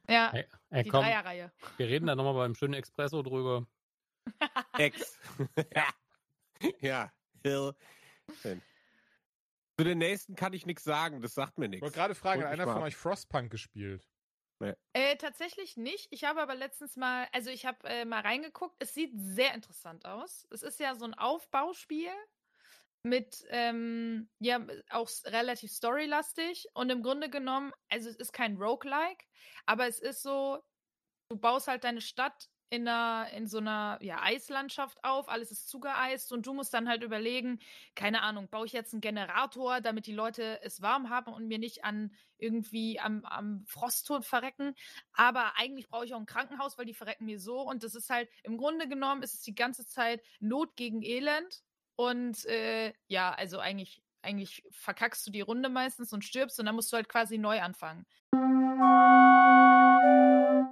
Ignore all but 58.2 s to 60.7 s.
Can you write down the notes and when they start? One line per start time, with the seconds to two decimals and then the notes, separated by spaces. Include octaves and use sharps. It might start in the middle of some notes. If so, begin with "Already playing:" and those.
58.33 C4
58.81 F#5 C#6
60.03 D5